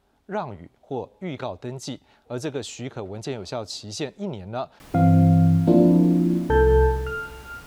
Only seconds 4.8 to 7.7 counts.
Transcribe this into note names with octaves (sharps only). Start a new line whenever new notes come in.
G2 E3 C4 F5
F3 A#3 C4 D4 E4 F4
C2 A4 A5 G6
F6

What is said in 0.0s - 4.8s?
让与或预告登记，而这个许可文件有效期限一年呢？